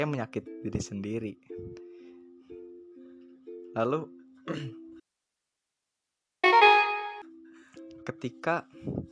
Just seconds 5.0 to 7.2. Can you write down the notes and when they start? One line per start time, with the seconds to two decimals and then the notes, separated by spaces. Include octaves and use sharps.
6.43 F#4
6.52 A#4
6.61 G#4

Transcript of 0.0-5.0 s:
menyakiti diri sendiri. Lalu